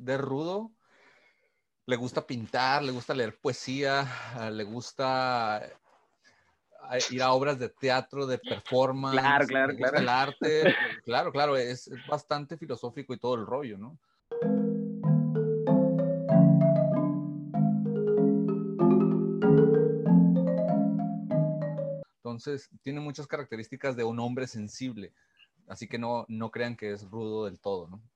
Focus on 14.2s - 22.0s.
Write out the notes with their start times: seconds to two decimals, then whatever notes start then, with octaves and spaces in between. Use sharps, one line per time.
14.32 A#4
14.42 E3 G#3 C4 B4
14.57 A#4
15.04 D#3 G3 A#3
15.35 A4
15.67 E3 G3 C4 C5
15.99 C#5
16.29 D3 F3 A3 C#4 E5
16.61 E5
16.76 D#5
16.92 F#3 B3 D4
17.54 D#3 G#3 C4 F5
17.86 A#4
17.96 G#4
18.07 G#4
18.17 E3 G#3 C#4
18.48 G4
18.79 E3 G#3 C4 F4
18.91 F#4
19.00 G4
19.11 G4
19.42 D#3 F#3 A3 C#4 G#4
19.58 A4
19.74 A#4
20.06 F3 A3 C4
20.36 C5
20.47 D5
20.58 D#5
20.68 E3 G#3 C#4 F5
20.99 F5
21.30 D#3 F#3 B3 D4 D#5
21.62 D5
21.78 C#5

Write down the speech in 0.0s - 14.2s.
de rudo, le gusta pintar, le gusta leer poesía, ah, le gusta ir a obras de teatro, de performance, claro, claro, claro. el arte, claro, claro, es, bastante filosófico y todo el rollo, ¿no?